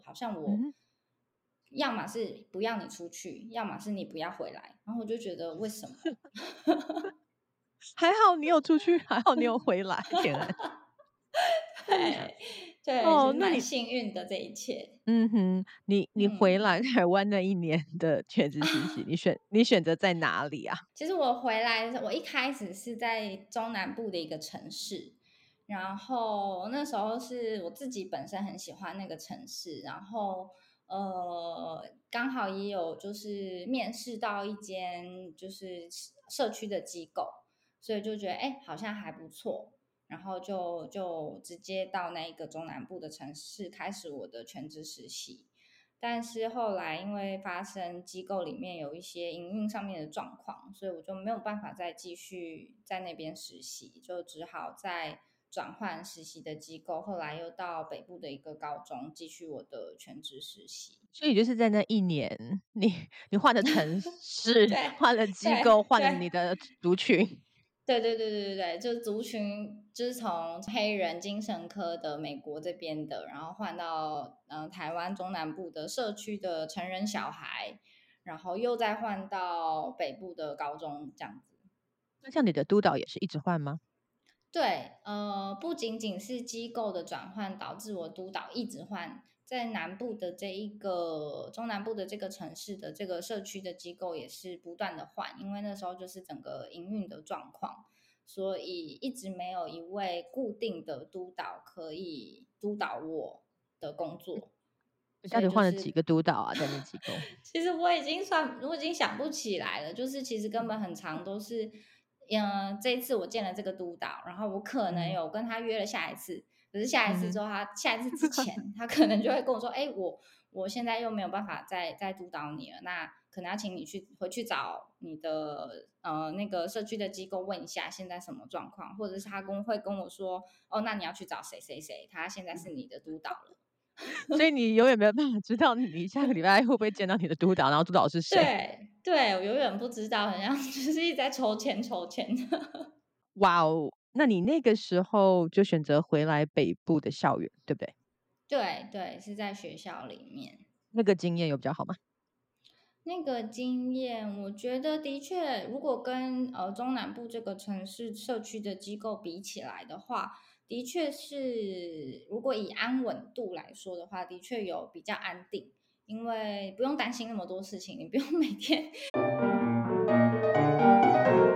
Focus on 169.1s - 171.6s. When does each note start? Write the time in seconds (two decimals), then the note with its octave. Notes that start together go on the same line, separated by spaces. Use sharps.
169.14 C3 D5
169.39 G3 A#3
169.61 A#2
169.84 F#3 A3
170.08 A#2 D#5
170.32 A3
170.43 D#5
170.55 D3 F#5
170.79 G3 A#3 G5
171.03 C3 F#5
171.14 D#5
171.25 F#3 A3 C5
171.37 A#4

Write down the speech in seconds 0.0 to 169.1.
好像我要么是不要你出去，要么是你不要回来，然后我就觉得为什么？还好你有出去，还好你有回来，天啊！对对哦，那你幸运的这一切，嗯哼，你你回来 台湾那一年的全职实习，你选你选择在哪里啊？其实我回来，我一开始是在中南部的一个城市，然后那时候是我自己本身很喜欢那个城市，然后呃，刚好也有就是面试到一间就是社区的机构，所以就觉得哎，好像还不错。然后就就直接到那一个中南部的城市开始我的全职实习，但是后来因为发生机构里面有一些营运上面的状况，所以我就没有办法再继续在那边实习，就只好再转换实习的机构。后来又到北部的一个高中继续我的全职实习。所以就是在那一年，你你换了城市，换了机构，换了你的族群。对对对对对对，就是族群，就是从黑人精神科的美国这边的，然后换到嗯、呃台湾中南部的社区的成人小孩，然后又再换到北部的高中这样子。那像你的督导也是一直换吗？对，呃，不仅仅是机构的转换导致我督导一直换，在南部的这一个中南部的这个城市的这个社区的机构也是不断的换，因为那时候就是整个营运的状况，所以一直没有一位固定的督导可以督导我的工作。你到底换了几个督导啊？在那机构？其实我已经算，我已经想不起来了，就是其实根本很长都是。嗯，这一次我见了这个督导，然后我可能有跟他约了下一次，可是下一次之后，他下一次之 前，他可能就会跟我说：“哎，我我现在又没有办法再再督导你了，那可能要请你去回去找你的呃那个社区的机构问一下现在什么状况，或者是他跟会跟我说：哦，那你要去找谁谁谁，他现在是你的督导了。”所以你永远没有办法知道你下个礼拜会不会见到你的督导，然后督导是谁？对，对我永远不知道，好像 就是一直在抽签抽签。哇哦，那你那个时候就选择回来北部的校园，对不对？对对，是在学校里面。那个经验有比较好吗？那个经验，我觉得的确，如果跟呃中南部这个城市社区的机构比起来的话。的确是，如果以安稳度来说的话，的确有比较安定，因为不用担心那么多事情，你不用每天